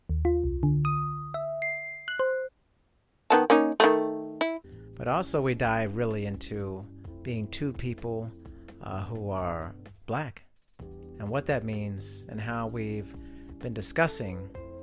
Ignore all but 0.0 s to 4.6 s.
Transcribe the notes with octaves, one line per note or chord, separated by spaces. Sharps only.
D#2
F4
C2
D3
D#6
E5
C7
F#6
C5
D#3 B3 A5
A#3 C#4 D#4
D#3 G3 A3
E4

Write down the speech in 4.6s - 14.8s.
but also we dive really into being two people uh, who are black and what that means and how we've been discussing